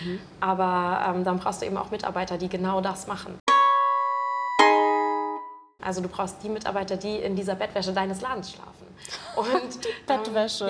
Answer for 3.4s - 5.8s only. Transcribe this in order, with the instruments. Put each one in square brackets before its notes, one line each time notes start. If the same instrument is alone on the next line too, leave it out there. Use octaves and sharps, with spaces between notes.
[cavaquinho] C#5 [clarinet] B5
[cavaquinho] D#4 G#4 C6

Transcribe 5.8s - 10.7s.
Also du brauchst die Mitarbeiter, die in dieser Bettwäsche deines Ladens schlafen. Und, die Bettwäsche.